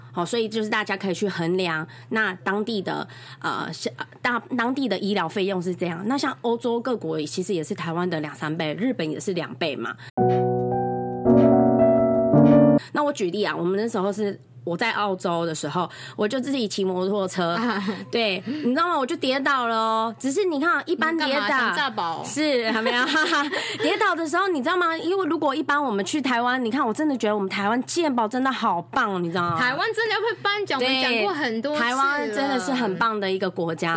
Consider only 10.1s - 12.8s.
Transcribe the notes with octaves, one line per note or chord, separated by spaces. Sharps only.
B2 F#3 B3 F#5
G5
B2 A#3 C#4 E5
D5
E5
F#5
E5
E5
E5
D3 A#3 C#4 D5
D5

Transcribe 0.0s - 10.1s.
好，所以就是大家可以去衡量那当地的呃，大当地的医疗费用是这样。那像欧洲各国其实也是台湾的两三倍，日本也是两倍嘛。